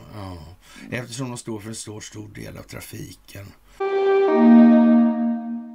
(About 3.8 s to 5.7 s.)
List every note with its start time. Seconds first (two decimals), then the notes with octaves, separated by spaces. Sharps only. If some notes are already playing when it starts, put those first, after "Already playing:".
Already playing: G4
4.28 A#3 D#4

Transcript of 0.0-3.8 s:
Ja. Eftersom de står för en stor, stor del av trafiken.